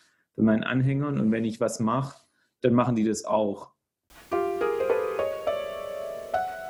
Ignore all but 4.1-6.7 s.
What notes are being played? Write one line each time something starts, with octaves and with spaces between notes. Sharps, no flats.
F4 G4
G#4 A#4
C5
A4 B4
C#5 D#5
D5 E5
E5 F#5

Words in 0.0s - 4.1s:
bei meinen Anhängern. Und wenn ich was mache, dann machen die das auch.